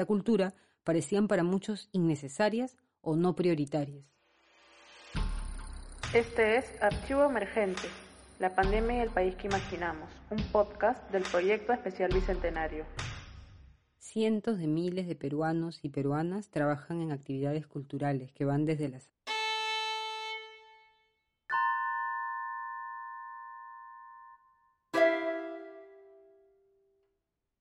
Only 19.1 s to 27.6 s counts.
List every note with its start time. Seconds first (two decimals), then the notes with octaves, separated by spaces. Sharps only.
19.27 A4
21.50 A#5 C6 F#6 A6
24.94 E4 G4 C5 D5 E5 F5